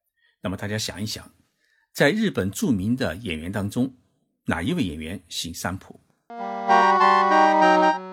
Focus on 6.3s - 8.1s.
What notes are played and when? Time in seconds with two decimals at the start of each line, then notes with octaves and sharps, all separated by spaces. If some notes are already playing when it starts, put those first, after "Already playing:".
Already playing: A#3
6.39 G3
6.69 F#4 G5 A#5
7.00 G3 A5 C6
7.30 D#4 G5 A#5
7.61 F#3 G5 A#5
7.82 G5 A#5
7.92 F#3